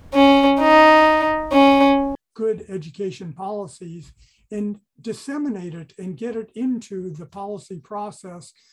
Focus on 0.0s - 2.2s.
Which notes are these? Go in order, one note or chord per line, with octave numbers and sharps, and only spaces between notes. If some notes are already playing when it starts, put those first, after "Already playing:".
C#4
D#4
C#4